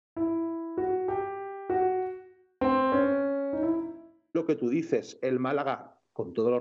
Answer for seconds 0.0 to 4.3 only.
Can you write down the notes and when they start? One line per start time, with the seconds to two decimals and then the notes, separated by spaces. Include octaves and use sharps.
0.16 E4
0.78 F#4
1.08 G4
1.70 F#4
2.61 C4
2.92 C#4
3.53 D#4
3.63 E4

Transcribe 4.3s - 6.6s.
lo que tú dices. El Málaga, con todos los